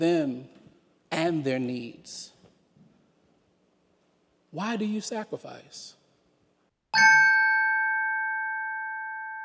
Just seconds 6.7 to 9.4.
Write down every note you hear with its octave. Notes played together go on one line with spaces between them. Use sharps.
A5 G6 A6 C#7